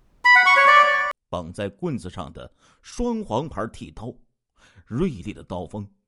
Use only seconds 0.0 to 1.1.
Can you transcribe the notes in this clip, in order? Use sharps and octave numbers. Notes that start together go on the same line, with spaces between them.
B5
F#5
C#6
C#5
D5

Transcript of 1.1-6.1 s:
绑在棍子上的双黄牌剃刀，锐利的刀锋